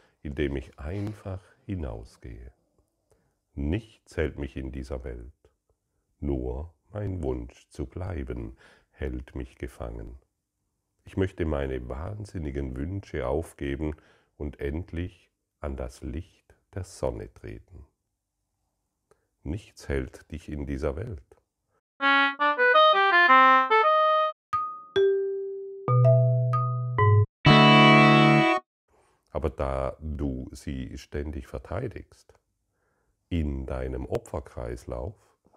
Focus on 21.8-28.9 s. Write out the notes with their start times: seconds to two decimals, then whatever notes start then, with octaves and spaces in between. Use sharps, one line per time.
22.02 C#4
22.40 D4
22.58 B4
22.74 D#5
22.94 G4
23.12 F4
23.28 C4
23.71 A4
23.84 D#5
24.53 D#6
24.96 G4
25.88 B2
26.05 E5
26.53 D#6
26.98 G#2
27.46 D3 A3 E4 F#4 D#5 C#6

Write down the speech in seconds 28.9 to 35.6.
Aber da du sie ständig verteidigst, in deinem Opferkreislauf